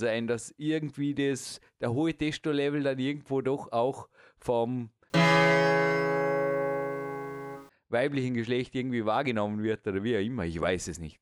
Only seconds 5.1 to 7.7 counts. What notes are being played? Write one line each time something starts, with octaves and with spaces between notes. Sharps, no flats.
C#3 E3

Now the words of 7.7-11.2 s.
weiblichen Geschlecht irgendwie wahrgenommen wird oder wie auch immer, ich weiß es nicht.